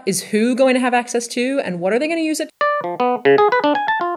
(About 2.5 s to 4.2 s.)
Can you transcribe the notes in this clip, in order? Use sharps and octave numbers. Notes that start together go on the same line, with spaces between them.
D5
F3
B3
C#3
G#4
B4
D4
G#5
A5
F4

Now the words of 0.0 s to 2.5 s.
is who going to have access to and what are they going to use it